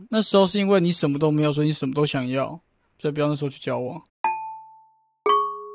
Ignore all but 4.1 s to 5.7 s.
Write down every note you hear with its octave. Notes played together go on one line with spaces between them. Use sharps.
A5
G#4 C#6